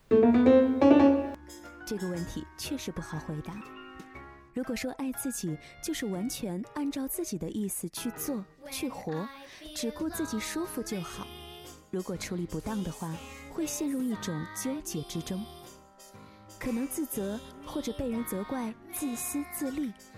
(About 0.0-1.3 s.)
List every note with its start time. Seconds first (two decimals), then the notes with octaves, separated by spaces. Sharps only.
0.11 A3
0.23 A#3
0.34 B3
0.46 C4
0.81 C#4
0.91 D4
1.00 C#4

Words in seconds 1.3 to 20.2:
这个问题确实不好回答。如果说爱自己就是完全按照自己的意思去做、去活，只顾自己舒服就好。如果处理不当的话，会陷入一种纠结之中，可能自责或者被人责怪自私自利，